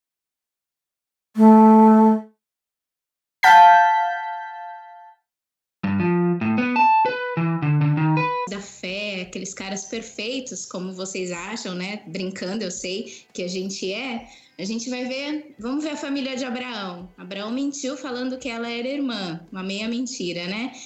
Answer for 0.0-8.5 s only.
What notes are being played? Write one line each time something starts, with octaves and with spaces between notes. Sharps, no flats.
A3
F5 F#5 A5 G6 B6
G2
F3
A2
B3
A5
B4
E3
D3
D3
D#3
B4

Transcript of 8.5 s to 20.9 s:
da fé, aqueles caras perfeitos, como vocês acham, né? Brincando, eu sei que a gente é a gente vai ver, vamos ver a família de Abraão. Abraão mentiu falando que ela era irmã, uma meia mentira, né?